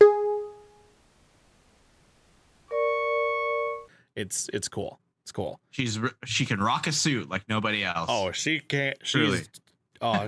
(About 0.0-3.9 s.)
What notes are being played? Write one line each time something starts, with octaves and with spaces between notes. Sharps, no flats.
G#4
A#4 D5 C#6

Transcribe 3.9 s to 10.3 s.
it's it's cool. It's cool. She's she can rock a suit like nobody else. Oh, she can't. She's Truly. oh,